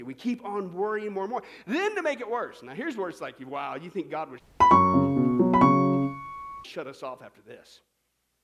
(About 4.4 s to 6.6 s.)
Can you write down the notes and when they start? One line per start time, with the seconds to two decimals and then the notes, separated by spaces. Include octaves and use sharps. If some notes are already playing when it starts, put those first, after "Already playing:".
4.60 B5
4.71 F#2 C#6
4.94 C#3
5.16 B2
5.39 F#3
5.54 B5
5.61 C#3 C#6